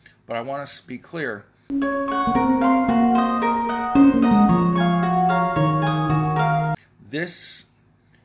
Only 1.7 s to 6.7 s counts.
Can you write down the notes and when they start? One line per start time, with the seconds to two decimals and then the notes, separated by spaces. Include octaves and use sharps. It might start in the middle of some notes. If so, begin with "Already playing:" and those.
Already playing: C#4
1.82 C#5
2.08 F#5 C#6
2.27 A#3
2.35 C4 A#4
2.61 F5 C6
2.88 A#3 F#4
3.15 C5 D#5
3.42 A#4
3.69 D#5 F#5
3.95 C#4 C5
4.14 A#3
4.22 D#5 F#5 A#5
4.31 G#3
4.49 F3 C#5
4.75 F5 G#5 C#6
5.03 F#4
5.29 C#5 F5 A#5
5.56 D#3 C#5
5.82 G#5 D#6
6.09 D#3 F#4
6.36 A#4 F5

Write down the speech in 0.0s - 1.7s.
but I want to be clear.